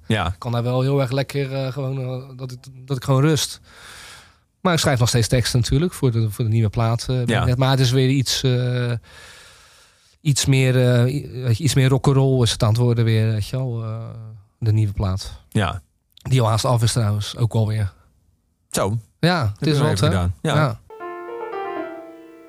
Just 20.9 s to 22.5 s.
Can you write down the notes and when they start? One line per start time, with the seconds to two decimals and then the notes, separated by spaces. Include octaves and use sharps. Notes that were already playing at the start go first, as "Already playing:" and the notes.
Already playing: A4
21.00 F4
21.28 A#4
21.41 A4
21.52 G4
21.65 F4
21.76 E4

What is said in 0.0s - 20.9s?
Ja. Ik kan daar wel heel erg lekker gewoon, dat, ik, dat ik gewoon rust. Maar ik schrijf nog steeds teksten natuurlijk voor de, voor de nieuwe plaat. Ja. net. Maar het is weer iets, iets meer, i- weet je, iets meer rock'n'roll is het aan het worden weer, weet je wel, de nieuwe plaat. ja. Die al haast af is trouwens, ook alweer. Zo, Ja, het is wat hè. Ja. Ja.